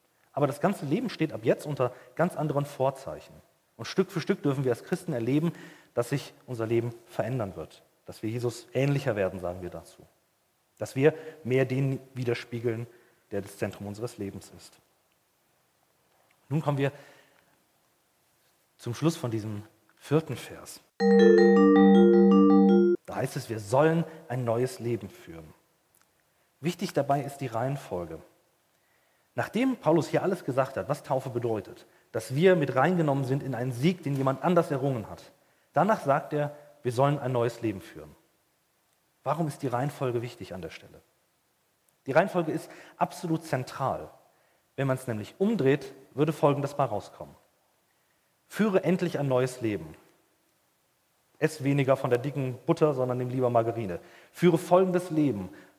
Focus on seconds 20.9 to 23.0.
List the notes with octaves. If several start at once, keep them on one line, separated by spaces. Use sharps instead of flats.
G3 A#4
A#4
F4 A4
G3 A#4
D4
G3
F4
G3
D4
G3
F4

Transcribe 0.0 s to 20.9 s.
Aber das ganze Leben steht ab jetzt unter ganz anderen Vorzeichen. Und Stück für Stück dürfen wir als Christen erleben, dass sich unser Leben verändern wird. Dass wir Jesus ähnlicher werden, sagen wir dazu. Dass wir mehr den widerspiegeln, der das Zentrum unseres Lebens ist. Nun kommen wir zum Schluss von diesem vierten Vers.